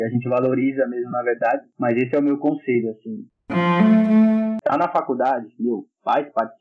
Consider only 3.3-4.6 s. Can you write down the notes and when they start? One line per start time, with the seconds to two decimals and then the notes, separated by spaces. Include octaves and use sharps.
3.50 F3
3.80 A3
4.09 A3